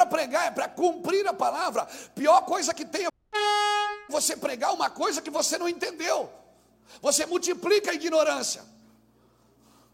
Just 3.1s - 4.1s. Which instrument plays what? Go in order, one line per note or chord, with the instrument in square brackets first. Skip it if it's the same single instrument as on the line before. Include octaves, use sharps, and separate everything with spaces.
[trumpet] G#4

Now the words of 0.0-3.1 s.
pregar, é para cumprir a palavra. Pior coisa que tem é